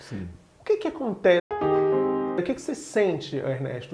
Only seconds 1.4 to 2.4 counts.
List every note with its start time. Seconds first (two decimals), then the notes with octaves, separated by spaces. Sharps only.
1.51 G#4
1.61 D#3 D#4 G4
1.92 G#3 C4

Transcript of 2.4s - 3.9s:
O que, que você sente, Ernesto?